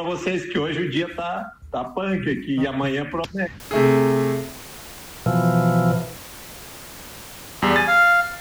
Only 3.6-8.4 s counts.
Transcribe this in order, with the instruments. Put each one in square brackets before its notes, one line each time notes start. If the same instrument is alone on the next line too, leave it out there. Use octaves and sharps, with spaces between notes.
[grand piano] C3 A3 G#4
[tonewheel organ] B2 E3 F3
[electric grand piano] E2 G3
[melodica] G#5 [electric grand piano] A6
[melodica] F5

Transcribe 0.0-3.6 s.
vocês que hoje o dia tá, tá punk aqui e amanhã promete.